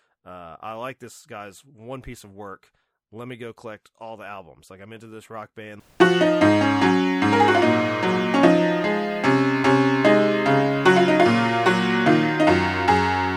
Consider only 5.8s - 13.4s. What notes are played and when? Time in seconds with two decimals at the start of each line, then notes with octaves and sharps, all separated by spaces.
6.00 F3 F#4
6.21 D#4
6.41 G#2 D#4
6.61 C#4
6.81 F#3 C#4
7.22 G#2
7.33 A#4
7.40 G#4
7.48 F#4
7.55 F4
7.62 A#2 D#4
8.03 F#3
8.34 C#4
8.43 F3 D#4
8.84 G#3
9.24 C3 C#4
9.64 C3 C#4
10.05 G#3 D#4
10.46 C#3
10.85 F#3 F#4
10.96 F4
11.08 D#4
11.20 F4
11.26 A#2
11.66 F#3 F#4
12.06 D#3 F4
12.40 D#4
12.47 F#2 F4
12.88 F#2 G#4